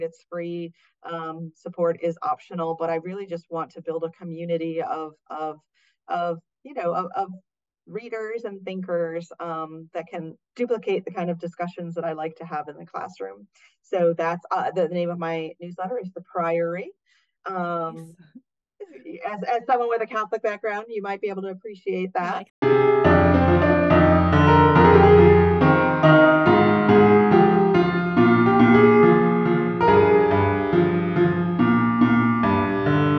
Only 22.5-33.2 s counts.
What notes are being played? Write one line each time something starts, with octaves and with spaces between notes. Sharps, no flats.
C3 G#4
F2 D4
C4
F3
D4
F2 D#4
D3
A#4
F2 A#4
G#4
G4
G#4
F3
D#3 C4
D#3 D#4
G#2 F4
G#2 G#4
F3 G4
F3 F4
A#2 F4
G4
A#2
G#4
F3
F3
A#4
G2 G#4
G2
F3
F3
A#2
A#2
G2
D3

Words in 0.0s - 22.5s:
It's free. Um, support is optional, but I really just want to build a community of of of you know of, of readers and thinkers um, that can duplicate the kind of discussions that I like to have in the classroom. So that's uh, the, the, name of my newsletter is the Priory. Um, as, as someone with a Catholic background, you might be able to appreciate that.